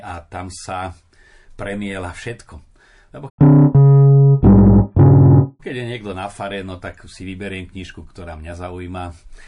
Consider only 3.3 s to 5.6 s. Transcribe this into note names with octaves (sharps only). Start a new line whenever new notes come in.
D3 C4
C#3
A#1 G#2 D#3 G3
G2 A#2 C#3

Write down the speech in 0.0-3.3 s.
a tam sa premiela všetko. Lebo